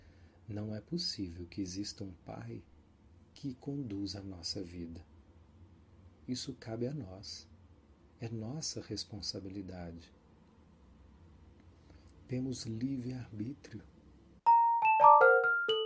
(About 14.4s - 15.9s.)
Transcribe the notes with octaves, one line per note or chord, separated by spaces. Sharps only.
A#5
A5 E7
D5 A5 A#5 D6
A#4 C5 F#5 F6
F6
A4 F#7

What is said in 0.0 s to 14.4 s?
não é possível que exista um Pai que conduza a nossa vida. Isso cabe a nós. É nossa responsabilidade. Temos livre-arbítrio